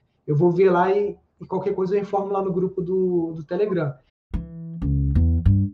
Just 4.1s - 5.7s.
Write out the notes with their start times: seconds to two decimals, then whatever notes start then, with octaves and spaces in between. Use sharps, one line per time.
4.34 E3
4.82 C#2
5.15 E2
5.46 G2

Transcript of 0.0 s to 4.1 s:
Eu vou ver lá e, e qualquer coisa eu informo lá no grupo do, do Telegram.